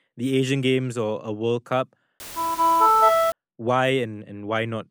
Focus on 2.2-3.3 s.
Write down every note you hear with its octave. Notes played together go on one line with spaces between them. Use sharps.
E4
E4
A4
E5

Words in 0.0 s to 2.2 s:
the Asian Games or a World Cup?